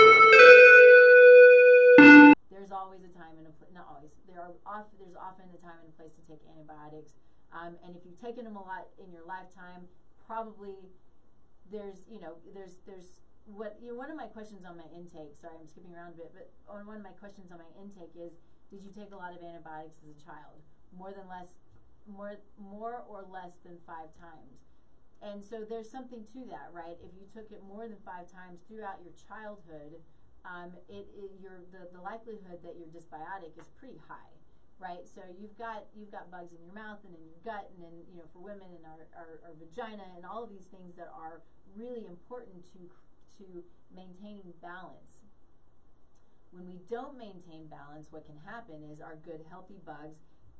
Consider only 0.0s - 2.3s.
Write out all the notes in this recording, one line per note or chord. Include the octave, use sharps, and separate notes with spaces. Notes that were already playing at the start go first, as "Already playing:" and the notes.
Already playing: A4
C5
B4
D4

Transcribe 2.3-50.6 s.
There's always a time and a place, not always, there are off, there's often a time and a place to take antibiotics. Um, and if you've taken them a lot in your lifetime, probably there's, you know, there's, there's what, you know, one of my questions on my intake, sorry, I'm skipping around a bit, but on one of my questions on my intake is, did you take a lot of antibiotics as a child? More than less, more, more or less than five times. And so there's something to that, right? If you took it more than five times throughout your childhood, um, it, it your the, the likelihood that you're dysbiotic is pretty high, right? So you've got you've got bugs in your mouth and in your gut and in you know for women in our, our, our vagina and all of these things that are really important to to maintaining balance. When we don't maintain balance, what can happen is our good healthy bugs,